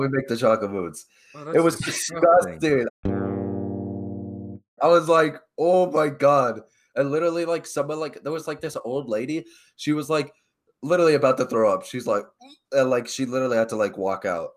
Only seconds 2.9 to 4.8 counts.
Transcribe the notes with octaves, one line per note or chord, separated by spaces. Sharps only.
G2 A#2